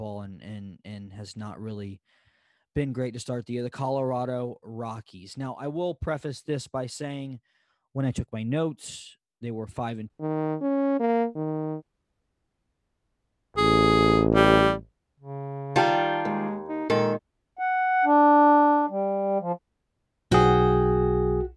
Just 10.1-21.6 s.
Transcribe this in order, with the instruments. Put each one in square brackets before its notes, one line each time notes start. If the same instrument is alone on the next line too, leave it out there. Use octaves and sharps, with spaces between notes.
[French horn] D#3
C#4
A#3
D#3
[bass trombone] A1 [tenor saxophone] G#4
[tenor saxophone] G3
[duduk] C#3
[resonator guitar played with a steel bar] D#3 G3 F4 [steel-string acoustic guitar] G5 A5
[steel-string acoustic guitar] D#2 [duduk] G#3
[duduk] D#4
[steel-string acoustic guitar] A#2 D#3 [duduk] G#3 [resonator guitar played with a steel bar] A4
[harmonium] F#5
D4
G3
F3
[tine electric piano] B1 G#4 [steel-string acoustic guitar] F#4 G5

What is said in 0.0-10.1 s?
ball and and and has not really been great to start the year. The Colorado Rockies. Now I will preface this by saying when I took my notes, they were five and